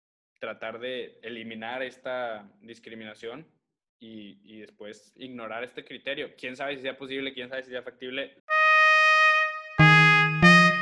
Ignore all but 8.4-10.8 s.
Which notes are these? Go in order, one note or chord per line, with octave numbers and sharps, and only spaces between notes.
D#5
D#3 G#4
F3 D#5